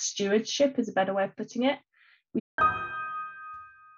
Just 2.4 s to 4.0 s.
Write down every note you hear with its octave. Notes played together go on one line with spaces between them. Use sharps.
D#6 G6